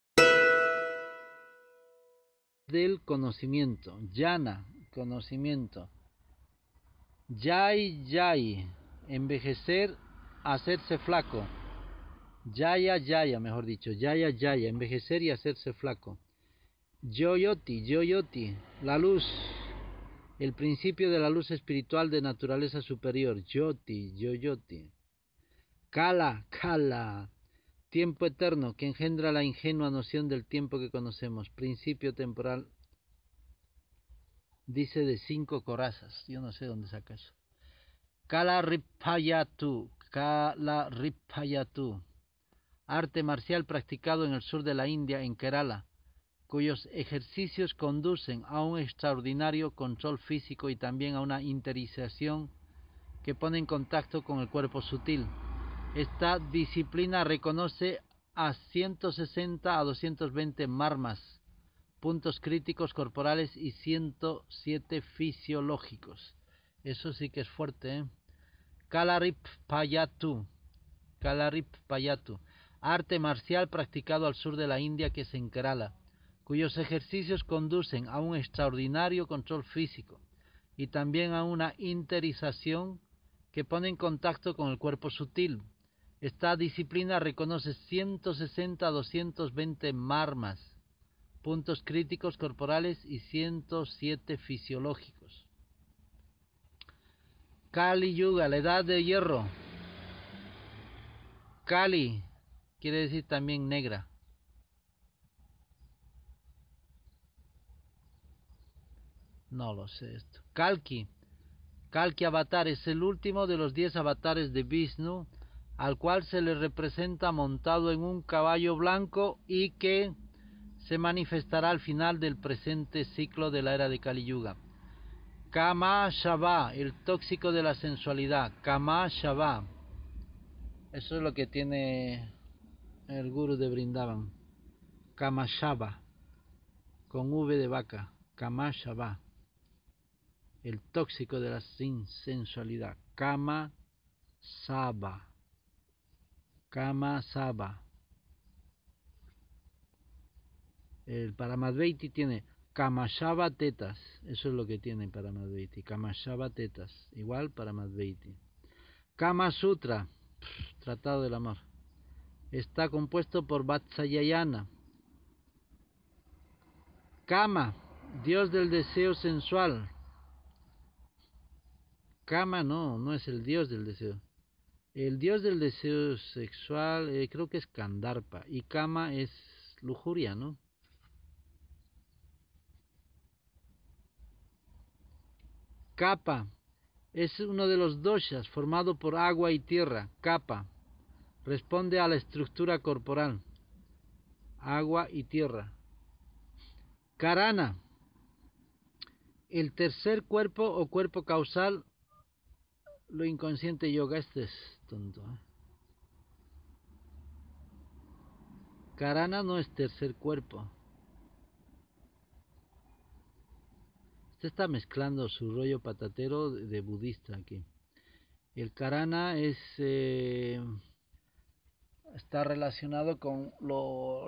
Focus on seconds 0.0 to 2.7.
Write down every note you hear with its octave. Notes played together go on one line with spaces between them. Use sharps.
B4 E5